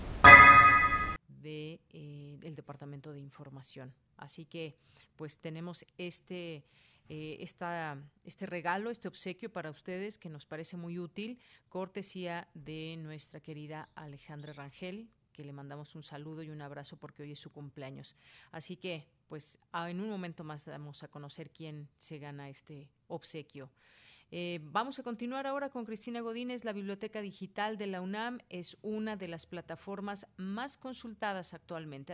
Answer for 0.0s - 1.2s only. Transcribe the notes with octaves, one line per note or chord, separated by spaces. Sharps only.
D#6 G#6 A6 B6 C7 D#7